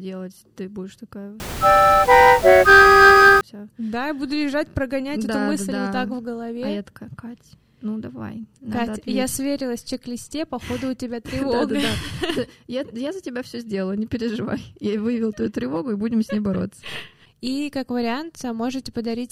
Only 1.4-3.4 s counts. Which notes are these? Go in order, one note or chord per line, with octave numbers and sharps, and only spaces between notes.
D5 G5 E6
B4 G5 A#5 B5
F#4 C#5 E5
G4 D#6 G6 G#6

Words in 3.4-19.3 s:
вся... Да, я буду лежать, прогонять да, эту мысль да, да. вот так в голове. А я такая, Кать, ну давай. Кать, я сверилась в чек-листе, походу у тебя тревога. Я за тебя все сделала, не переживай. Я выявил твою тревогу и будем с ней бороться. И как вариант можете подарить